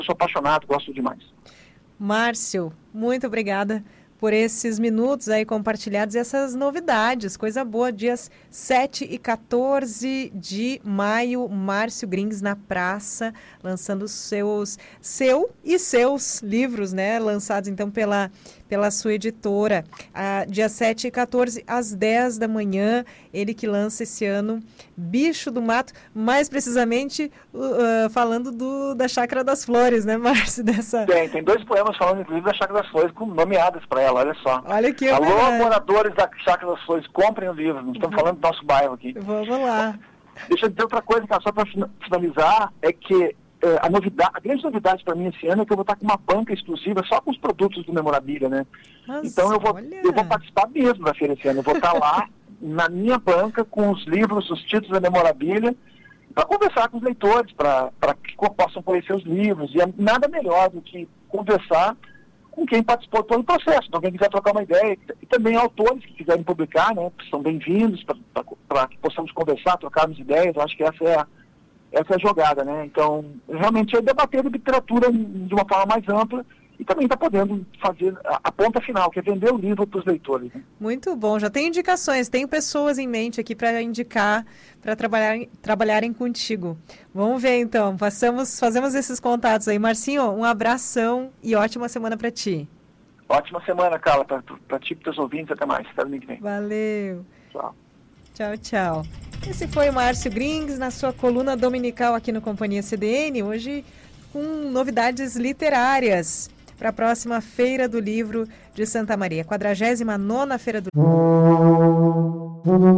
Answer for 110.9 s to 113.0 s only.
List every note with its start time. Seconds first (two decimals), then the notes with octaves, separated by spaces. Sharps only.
110.94 D3
111.02 E3
112.64 E3
112.68 F#3
112.80 F#3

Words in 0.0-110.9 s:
eu sou apaixonado, gosto demais. Márcio, muito obrigada por esses minutos aí compartilhados e essas novidades. Coisa boa, dias 7 e 14 de maio, Márcio Grings na praça, lançando seus seu e seus livros, né? Lançados então pela pela sua editora. Ah, dia 7 e 14, às 10 da manhã, ele que lança esse ano Bicho do Mato, mais precisamente uh, falando do, da Chácara das Flores, né, Márcio? Dessa... Tem, tem dois poemas falando, inclusive, da Chácara das Flores, com nomeadas para ela, olha só. Olha aqui. Alô, moradores da Chácara das Flores, comprem o livro, nós estamos uhum. falando do nosso bairro aqui. Vamos lá. Deixa eu dizer outra coisa, só para finalizar, é que é, a novidade, a grande novidade para mim esse ano é que eu vou estar com uma banca exclusiva só com os produtos do Memorabilia, né? Então eu vou, eu vou participar mesmo da feira esse ano. Eu vou estar lá na minha banca com os livros, os títulos da Memorabilia, para conversar com os leitores, para que possam conhecer os livros. E é nada melhor do que conversar com quem participou todo o processo. Então, quem quiser trocar uma ideia, e também autores que quiserem publicar, né, são bem-vindos para que possamos conversar, trocarmos ideias. Eu acho que essa é a essa é a jogada, né? Então, realmente é debater a literatura de uma forma mais ampla e também está podendo fazer a, a, ponta final, que é vender o livro para os leitores. Né? Muito bom, já tem indicações, tem pessoas em mente aqui para indicar, para trabalhar, trabalharem contigo. Vamos ver então, passamos, fazemos esses contatos aí. Marcinho, um abração e ótima semana para ti. Ótima semana, Carla, para ti e para os ouvintes, até mais, até domingo que vem. Valeu. Tchau. Tchau, tchau. Esse foi o Márcio Grings na sua coluna dominical aqui no Companhia CDN, hoje com novidades literárias para a próxima Feira do Livro de Santa Maria, 49 Feira do